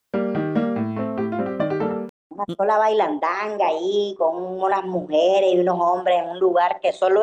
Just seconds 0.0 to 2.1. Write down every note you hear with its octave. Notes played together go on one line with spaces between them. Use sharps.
G3 A#3
D#3 G4
G3 A#3
A2
A3 C4
A2 G4
F4
G3 C4
G4
D#3 D5
G4
G3 A#3 A4
A4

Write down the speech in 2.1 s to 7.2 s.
Una sola bailandanga ahí con unas mujeres y unos hombres en un lugar que solo